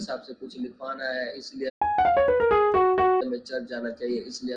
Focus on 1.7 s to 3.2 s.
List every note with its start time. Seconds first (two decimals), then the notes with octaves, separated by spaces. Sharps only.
1.81 G#5
1.98 F#5
2.05 F5
2.17 C#5
2.28 B4
2.40 A#4
2.51 G#4
2.74 F#4
2.98 F#4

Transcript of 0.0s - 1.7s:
साहब से कुछ लिखवाना है, इसलिए